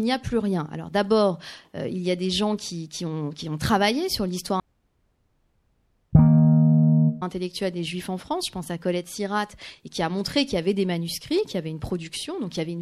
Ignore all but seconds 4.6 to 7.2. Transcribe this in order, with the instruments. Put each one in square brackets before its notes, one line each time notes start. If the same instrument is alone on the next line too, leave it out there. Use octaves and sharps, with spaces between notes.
[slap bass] D#3 A#3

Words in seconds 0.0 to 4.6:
n'y a plus rien. Alors d'abord, euh, il y a des gens qui, ont, travaillé sur l'histoire